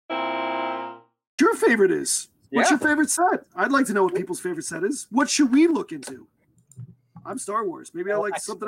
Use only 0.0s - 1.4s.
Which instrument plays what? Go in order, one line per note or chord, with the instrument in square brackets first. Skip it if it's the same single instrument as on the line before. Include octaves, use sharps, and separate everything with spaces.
[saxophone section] A#2 C4 E4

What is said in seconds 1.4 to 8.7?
your favorite is. What's Yeah. your favorite set? I'd like to know what people's favorite set is. What should we look into? I'm Star Wars. Maybe I like something